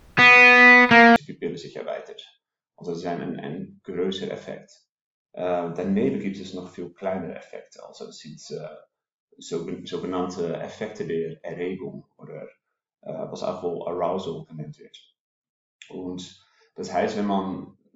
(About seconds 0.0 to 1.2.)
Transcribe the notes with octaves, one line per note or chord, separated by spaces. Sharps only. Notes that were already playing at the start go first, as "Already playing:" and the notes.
B3
A#3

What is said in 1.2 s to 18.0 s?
die Pupille sich erweitert. Also das ist ein, ein größerer Effekt. Äh, daneben gibt es noch viel kleinere Effekte. Also das sind äh, so, sogenannte Effekte der Erregung oder äh, was auch wohl Arousal genannt wird. Und das heißt, wenn man